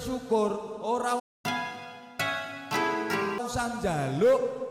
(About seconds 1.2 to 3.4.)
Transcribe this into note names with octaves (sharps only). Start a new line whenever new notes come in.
B3 F5 G#5
C#4 E5 F#5 G#5
A3 B3 E4 G#4
G3 G#3 G4 A#4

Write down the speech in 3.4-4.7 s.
usah njaluk